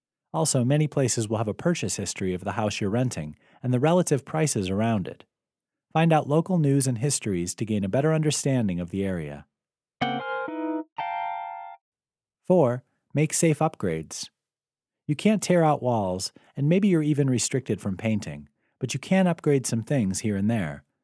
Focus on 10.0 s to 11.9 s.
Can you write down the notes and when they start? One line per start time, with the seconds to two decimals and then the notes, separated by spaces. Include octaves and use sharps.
10.01 C#3 A#3 C4 F#5 G5
10.19 A#4 C5 G#5 F6
10.48 D#4 E4 B4
10.98 F5 G5 A5 A#5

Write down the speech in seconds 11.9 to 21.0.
4. Make safe upgrades. You can't tear out walls, and maybe you're even restricted from painting, but you can upgrade some things here and there,